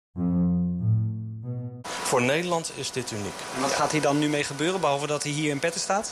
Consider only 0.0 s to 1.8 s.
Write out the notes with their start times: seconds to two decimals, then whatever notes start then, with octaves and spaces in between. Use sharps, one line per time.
0.17 F2
0.80 A2
1.42 B2